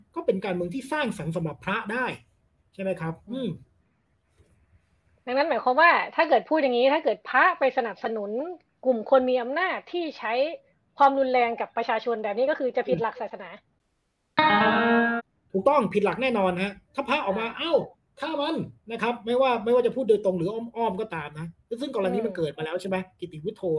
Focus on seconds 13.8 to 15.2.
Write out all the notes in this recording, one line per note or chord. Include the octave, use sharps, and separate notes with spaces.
D#4
G#3
A3
A#3